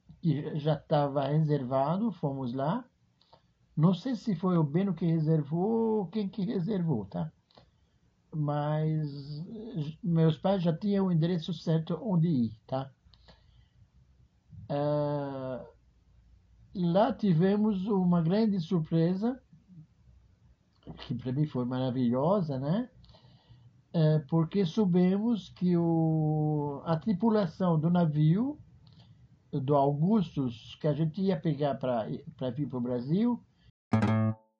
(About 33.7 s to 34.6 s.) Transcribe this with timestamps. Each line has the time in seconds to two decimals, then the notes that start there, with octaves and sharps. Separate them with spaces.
33.93 A2
34.02 G#2
34.07 A2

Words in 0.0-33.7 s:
que já estava reservado, fomos lá. Não sei se foi o Beno que reservou ou quem que reservou, tá? Mas meus pais já tinham o endereço certo onde ir, tá? Uh, lá tivemos uma grande surpresa, que para mim foi maravilhosa, né? É, porque soubemos que o, a tripulação do navio, do Augustus, que a gente ia pegar para vir para o Brasil,